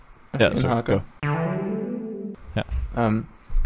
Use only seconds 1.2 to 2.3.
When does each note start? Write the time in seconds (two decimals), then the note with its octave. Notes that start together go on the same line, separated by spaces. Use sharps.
1.23 D3
1.34 E3
1.45 F#3
1.56 G3
1.68 A3
1.83 B3
1.97 A3
2.13 G3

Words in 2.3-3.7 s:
go. Ehm,